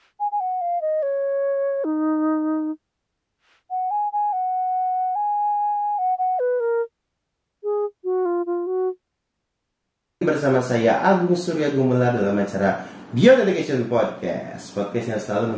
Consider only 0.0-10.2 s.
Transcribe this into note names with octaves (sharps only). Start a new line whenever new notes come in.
G#5
G#5
F#5
F5
D#5
C#5
D#4
F#5
G#5
G#5
F#5
G#5
F#5
F#5
B4
A#4
G#4
F#4
F4
F4
F#4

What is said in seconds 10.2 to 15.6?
bersama saya Agung Surya Gumelar dalam acara Beyond Education Podcast. Podcast yang selalu